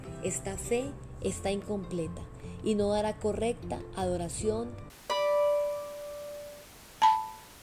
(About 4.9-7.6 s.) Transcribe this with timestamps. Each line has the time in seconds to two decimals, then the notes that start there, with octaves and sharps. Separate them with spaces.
5.10 D5 B5
7.02 A5 B5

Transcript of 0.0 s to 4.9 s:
esta fe está incompleta y no dará correcta adoración